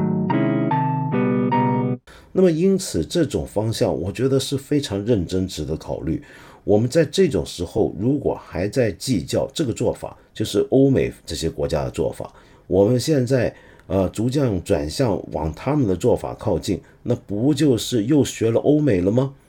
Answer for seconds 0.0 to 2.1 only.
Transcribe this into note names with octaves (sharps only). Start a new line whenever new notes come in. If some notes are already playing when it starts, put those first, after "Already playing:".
Already playing: G#2 D#3 F#3 A3
C3 D#3 G#3 C#4 E4 A#5
C3 D#3 A5
C#2 B2 G3 B3
C#2 B2 G3 B3 A#5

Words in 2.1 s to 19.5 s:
那么因此，这种方向我觉得是非常认真、值得考虑。我们在这种时候，如果还在计较这个做法，就是欧美这些国家的做法，我们现在。呃，逐渐转向往他们的做法靠近，那不就是又学了欧美了吗？